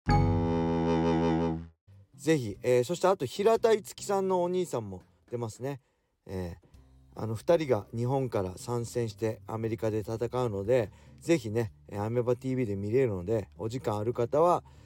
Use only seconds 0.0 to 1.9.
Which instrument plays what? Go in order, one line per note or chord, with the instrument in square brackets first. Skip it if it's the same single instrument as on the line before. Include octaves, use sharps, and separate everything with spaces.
[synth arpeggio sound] G1 G#4 C#7 [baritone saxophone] E2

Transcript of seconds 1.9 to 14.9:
ぜひ、えー、そしてあと平田樹さんのお兄さんも出ますね。えー あの2人が日本から参戦してアメリカで戦うので是非ねアメバ TV で見れるのでお時間ある方は、